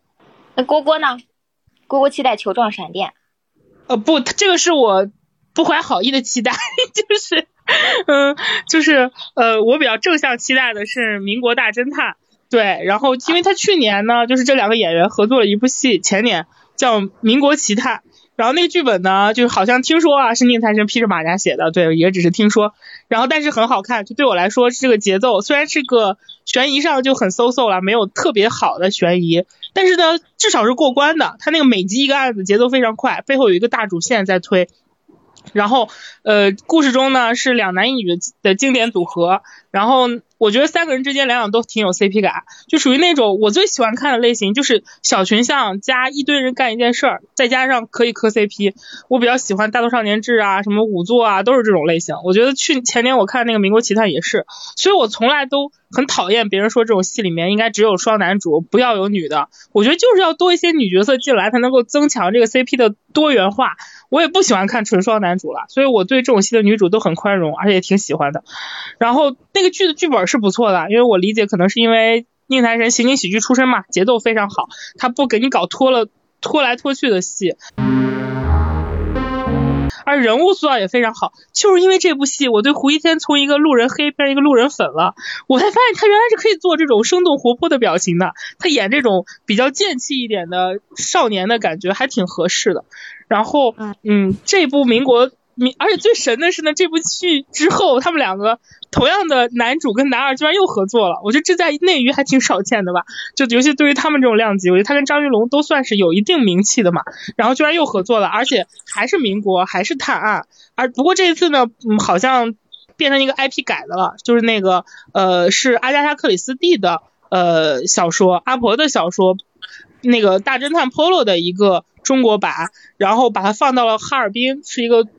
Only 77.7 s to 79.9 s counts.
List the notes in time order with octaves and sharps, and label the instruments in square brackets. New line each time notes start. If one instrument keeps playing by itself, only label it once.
[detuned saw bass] C3 [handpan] G#3
[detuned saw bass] D#2 [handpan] G#4
[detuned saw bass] D#1
[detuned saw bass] C4 [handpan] C5
[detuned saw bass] C#2 [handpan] A#3 C#4